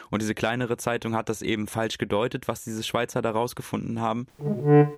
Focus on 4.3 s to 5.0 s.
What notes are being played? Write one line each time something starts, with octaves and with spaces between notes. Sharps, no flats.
D3
G#3
B2
D3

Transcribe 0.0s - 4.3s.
Und diese kleinere Zeitung hat das eben falsch gedeutet, was diese Schweizer da rausgefunden haben